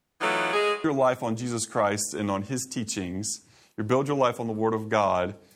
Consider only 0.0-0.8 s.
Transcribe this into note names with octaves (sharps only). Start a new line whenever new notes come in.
E3 F#3 A3 B3 D#4 F4
G#3 G#4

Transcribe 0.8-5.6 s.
your life on Jesus Christ and on His teachings, you build your life on the Word of God,